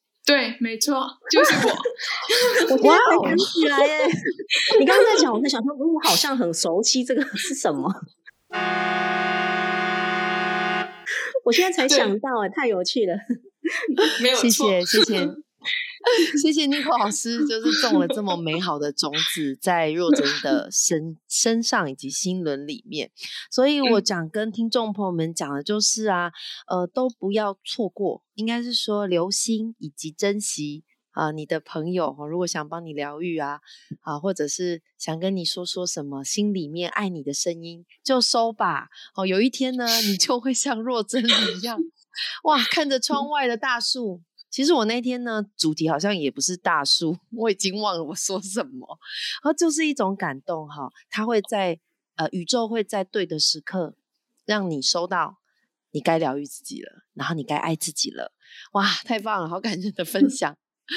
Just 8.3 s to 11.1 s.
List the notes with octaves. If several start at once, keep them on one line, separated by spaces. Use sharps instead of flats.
F3 G#3 F#4 F5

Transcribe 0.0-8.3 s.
对，没错，就是我。我现在才想起来耶！你刚刚在讲，我在想说，嗯我好像很熟悉这个是什么？